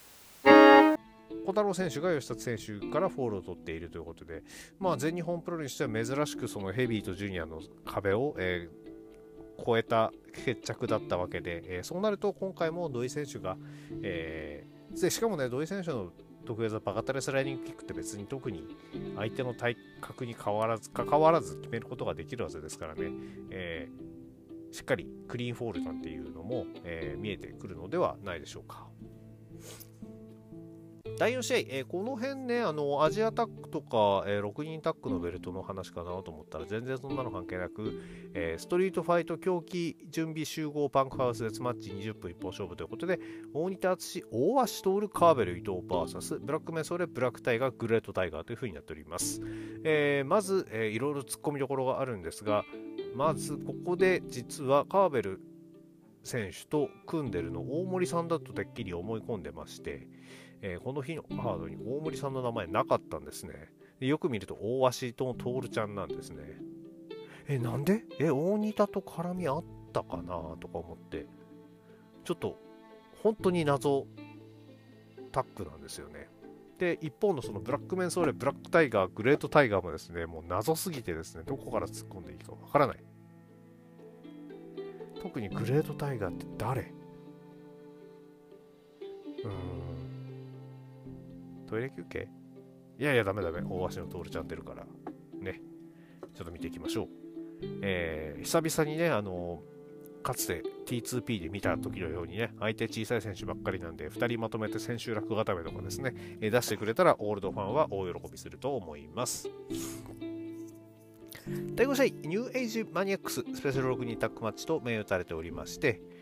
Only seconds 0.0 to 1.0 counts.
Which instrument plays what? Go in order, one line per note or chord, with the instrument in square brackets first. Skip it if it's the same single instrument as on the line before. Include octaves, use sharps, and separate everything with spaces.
[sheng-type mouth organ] C#4 G#4 A#5 [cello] D#4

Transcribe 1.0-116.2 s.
小太郎選手が吉達選手からフォールを取っているということで、まあ、全日本プロにしては珍しくそのヘビーとジュニアの壁を、えー、超えた決着だったわけで、えー、そうなると今回も土井選手が、えー、でしかもね土井選手の得意技バカタレスライディングキックって別に特に相手の体格に変わらず関わらず決めることができる技ですからね、えー、しっかりクリーンフォールなんていうのも、え、見えてくるのではないでしょうか。第4試合、えー、この辺ね、あのアジアタックとか、えー、6人タックのベルトの話かなと思ったら、全然そんなの関係なく、えー、ストリートファイト狂気準備集合パンクハウスデスマッチ20分一本勝負ということで、大仁田敦、大橋徹、カーベル、伊藤 VS、ブラックメソレ、ブラックタイガー、グレートタイガーという風になっております。えー、まず、えー、いろいろ突っ込みどころがあるんですが、まずここで実はカーベル選手と組んでるの大森さんだとてっきり思い込んでまして、えー、この日のカードに大森さんの名前なかったんですね。でよく見ると大橋と徹ちゃんなんですね。え、なんで？え、大仁田と絡みあったかなとか思って、ちょっと本当に謎タッグなんですよね。で、一方のそのブラックメンソーレ、ブラックタイガー、グレートタイガーもですね、もう謎すぎてですね、どこから突っ込んでいいかわからない。特にグレートタイガーって誰？うーん。トイレ休憩？いやいや、ダメダメ。大橋の徹ちゃん出るから。ね。ちょっと見ていきましょう。えー、久々にね、あの かつて T2P で見た時のようにね、相手小さい選手ばっかりなんで、2人まとめて千秋楽固めとかですね、え出してくれたらオールドファンは大喜びすると思います。第5試合、ニューエイジマニアックススペシャル6人タッグマッチと銘打たれておりまして、